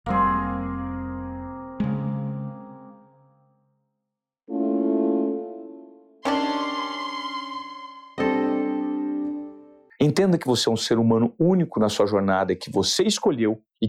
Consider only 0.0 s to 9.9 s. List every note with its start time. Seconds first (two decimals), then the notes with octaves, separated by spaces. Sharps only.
0.06 F1 G3 A#3 C4 G#4
1.80 C#3 G#3
4.49 A3 A#3 C#4 E4 F4 A4
6.25 D#3 G3 C#4 D4 C6
8.18 G3 C4 D4 G4 A4 D#5